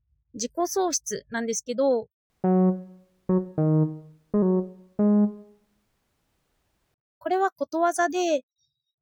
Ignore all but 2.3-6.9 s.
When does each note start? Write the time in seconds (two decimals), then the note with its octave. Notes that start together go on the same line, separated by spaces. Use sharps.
2.44 F#3
3.29 F#3
3.58 D#3
4.34 G#3
4.42 F#3
4.99 G#3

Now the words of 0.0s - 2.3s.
自己喪失なんですけど、